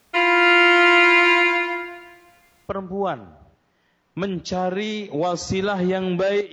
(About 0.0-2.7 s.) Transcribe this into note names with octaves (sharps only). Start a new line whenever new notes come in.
E4 F4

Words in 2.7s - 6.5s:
perempuan mencari wasilah yang baik,